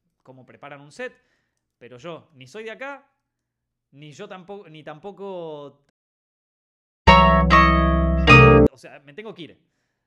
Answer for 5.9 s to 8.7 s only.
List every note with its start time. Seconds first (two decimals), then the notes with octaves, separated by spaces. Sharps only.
7.07 C2 E3 F#3 C#5 E5 A#5
7.51 E4 D#5 C#6
8.27 C3 A3 A#3 D4 D#6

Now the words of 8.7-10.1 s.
O sea, me tengo que ir.